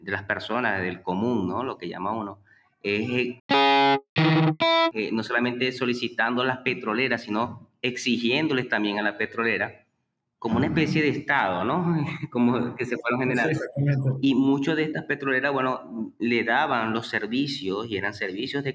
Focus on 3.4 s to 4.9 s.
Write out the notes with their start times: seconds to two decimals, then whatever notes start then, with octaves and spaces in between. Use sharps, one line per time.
3.51 C#4 G#4
4.18 D#3 E3
4.62 E4